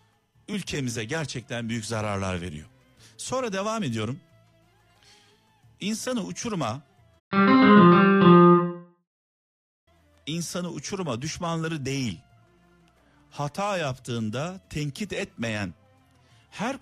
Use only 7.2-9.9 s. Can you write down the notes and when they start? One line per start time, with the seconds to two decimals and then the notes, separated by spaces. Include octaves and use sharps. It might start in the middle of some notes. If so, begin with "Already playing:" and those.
7.33 G3
7.48 C4
7.62 G#3
7.77 F3
7.92 G3
8.21 F3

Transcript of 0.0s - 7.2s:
ülkemize gerçekten büyük zararlar veriyor. Sonra devam ediyorum. İnsanı uçurma,